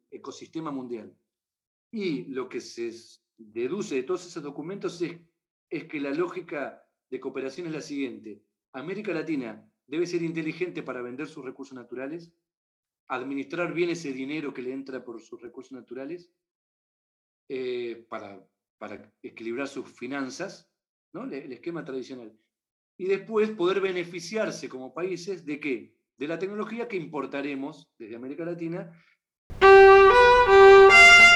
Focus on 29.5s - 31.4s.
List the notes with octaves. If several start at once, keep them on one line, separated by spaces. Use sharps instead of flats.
G4
B4
G4
F5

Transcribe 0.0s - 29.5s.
ecosistema mundial. Y lo que se deduce de todos esos documentos es que la lógica de cooperación es la siguiente. América Latina debe ser inteligente para vender sus recursos naturales, administrar bien ese dinero que le entra por sus recursos naturales, eh, para, para, equilibrar sus finanzas, ¿no? el, esquema tradicional. y después poder beneficiarse como países de qué? De la tecnología que importaremos desde América Latina,